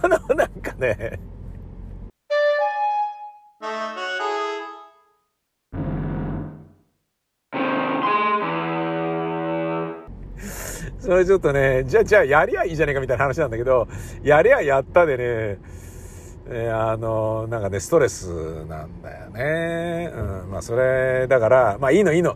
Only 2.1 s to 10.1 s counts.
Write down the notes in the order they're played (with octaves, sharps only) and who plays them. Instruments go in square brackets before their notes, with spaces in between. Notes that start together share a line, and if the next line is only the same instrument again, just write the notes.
[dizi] D5
G#5
[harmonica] A3 D#4 E5
F#4 C#5
E4 G#4 A4
[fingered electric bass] F#1 D#3
[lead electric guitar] C3 D#3
G#4 C6
E2